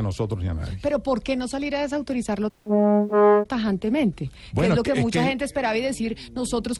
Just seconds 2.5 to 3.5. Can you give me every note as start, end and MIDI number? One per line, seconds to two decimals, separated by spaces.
2.69 3.01 56
3.11 3.39 56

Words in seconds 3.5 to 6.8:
tajantemente? que es lo que es mucha que- gente esperaba y decir, nosotros